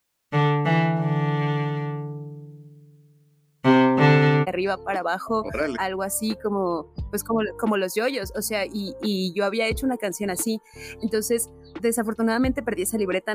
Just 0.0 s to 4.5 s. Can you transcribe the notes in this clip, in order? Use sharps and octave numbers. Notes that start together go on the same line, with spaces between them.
D3
E3
D3
C3
D3